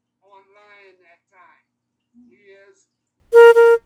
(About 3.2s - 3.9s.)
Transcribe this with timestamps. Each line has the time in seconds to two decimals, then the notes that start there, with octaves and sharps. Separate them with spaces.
3.33 A#4
3.55 A#4